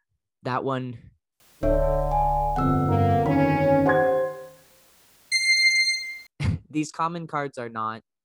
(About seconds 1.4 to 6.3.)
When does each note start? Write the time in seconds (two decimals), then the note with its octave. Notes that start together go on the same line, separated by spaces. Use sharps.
1.63 D1 D3 D4 C#5 E5
2.11 G#5
2.56 G1 F2 F#5 E6
2.88 G2 A#3
3.26 D#3 C#4 B5
3.86 G4 C5 F#5 C6 G#6
5.32 C7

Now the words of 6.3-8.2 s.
these common cards are not